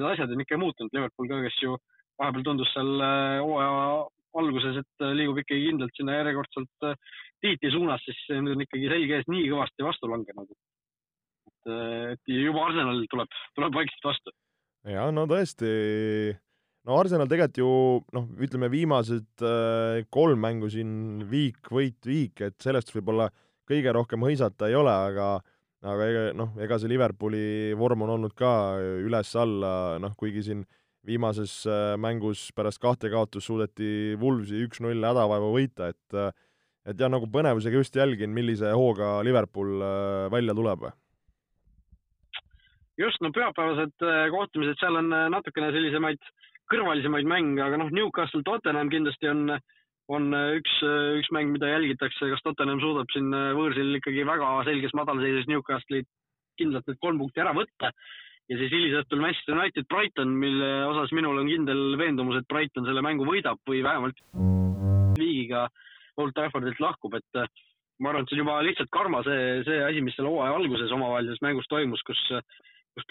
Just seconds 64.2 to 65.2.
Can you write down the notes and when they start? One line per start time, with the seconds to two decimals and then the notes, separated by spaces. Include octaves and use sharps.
64.35 F#2
64.77 G2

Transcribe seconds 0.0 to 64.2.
need asjad on ikka muutunud. Liverpool ka, kes ju vahepeal tundus seal hooaja alguses, et liigub ikkagi kindlalt sinna järjekordselt tiitli suunas, siis nüüd on ikkagi selge ees nii kõvasti vastu langenud. et juba Arsenal tuleb, tuleb vaikselt vastu. ja no tõesti, no Arsenal tegelikult ju noh, ütleme viimased äh, kolm mängu siin viik, võit, viik, et sellest võib-olla kõige rohkem hõisata ei ole, aga aga ega noh, ega see Liverpooli vorm on olnud ka üles-alla, noh kuigi siin viimases äh, mängus pärast kahte kaotust suudeti Wolvesi üks-null hädavaeva võita, et et jah, nagu põnevusega just jälgin, millise hooga Liverpool äh, välja tuleb. just, no pühapäevased äh, kohtumised, seal on natukene sellisemaid kõrvalisemaid mänge, aga noh, Newcastle Tottenham kindlasti on, on üks, üks mäng, mida jälgitakse, kas Tottenham suudab siin võõrsil ikkagi väga selges madalseisus Newcastle'i kindlalt need kolm punkti ära võtta ja siis hilisõhtul Manchester United Brighton, mille osas minul on kindel veendumus, et Brighton selle mängu võidab või vähemalt